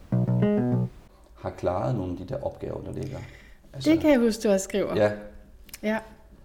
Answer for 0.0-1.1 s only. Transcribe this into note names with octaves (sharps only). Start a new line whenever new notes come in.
B1
B1
G#3
B2
B1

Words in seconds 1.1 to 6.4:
har klaret nogle af de der opgaver, der ligger. Altså, Det kan jeg huske, du også skriver. Ja, ja.